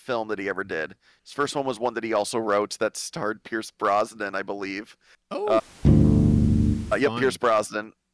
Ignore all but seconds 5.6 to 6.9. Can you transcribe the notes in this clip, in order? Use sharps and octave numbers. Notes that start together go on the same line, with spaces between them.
G1 D2 A2 F3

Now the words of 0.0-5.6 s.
film that he ever did. His first one was one that he also wrote that starred Pierce Brosnan, I believe. Oh,